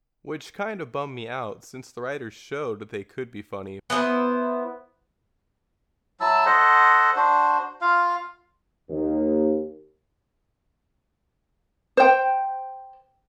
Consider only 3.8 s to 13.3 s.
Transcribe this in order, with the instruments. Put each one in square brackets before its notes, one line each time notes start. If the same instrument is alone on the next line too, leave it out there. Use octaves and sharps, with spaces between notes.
[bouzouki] B3 E4 G4 C5
[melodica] F#3 E4 A5 E6
A4 C5 D#5 F#5
D4 F#4 C5
F4 F5
[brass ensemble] D#2
[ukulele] C5 G5